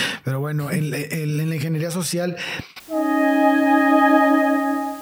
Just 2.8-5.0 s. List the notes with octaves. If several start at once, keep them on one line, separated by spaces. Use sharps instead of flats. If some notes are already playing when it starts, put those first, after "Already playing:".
C#4 D#4 D#5 G#5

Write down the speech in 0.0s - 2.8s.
Pero bueno, en, en la ingeniería social,